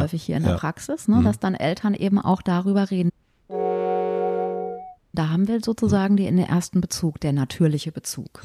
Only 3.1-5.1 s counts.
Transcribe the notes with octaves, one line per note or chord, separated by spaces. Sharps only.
F#3 G#4 A#4 F#5